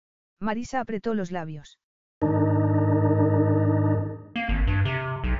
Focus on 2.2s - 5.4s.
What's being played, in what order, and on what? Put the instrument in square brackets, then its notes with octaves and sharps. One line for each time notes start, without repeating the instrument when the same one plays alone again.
[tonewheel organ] G#2 D#3 D4 D#4
[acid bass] A#3
G#1
G2
C3
B1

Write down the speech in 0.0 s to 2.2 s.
Marisa apretó los labios.